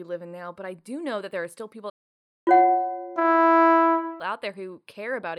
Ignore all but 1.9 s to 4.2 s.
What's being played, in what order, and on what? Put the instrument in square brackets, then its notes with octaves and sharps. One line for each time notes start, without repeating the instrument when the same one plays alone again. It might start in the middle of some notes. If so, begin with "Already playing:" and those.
[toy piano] F4 C#5 F#5
[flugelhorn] E4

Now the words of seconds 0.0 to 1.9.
live in now, but I do know that there are still people